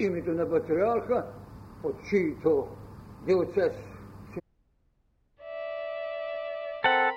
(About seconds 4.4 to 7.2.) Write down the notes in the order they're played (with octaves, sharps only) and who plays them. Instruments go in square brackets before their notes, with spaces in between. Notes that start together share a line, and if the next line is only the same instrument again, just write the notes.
[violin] D5 E5
[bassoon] C4 [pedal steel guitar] A4 F#5 [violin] A#4 B5